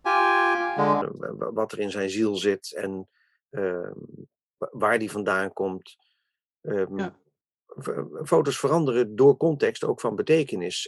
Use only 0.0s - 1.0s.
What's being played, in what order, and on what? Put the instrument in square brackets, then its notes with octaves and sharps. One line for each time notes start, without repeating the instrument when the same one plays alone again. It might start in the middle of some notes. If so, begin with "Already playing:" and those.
[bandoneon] F4 G4 G#5
D3 G#3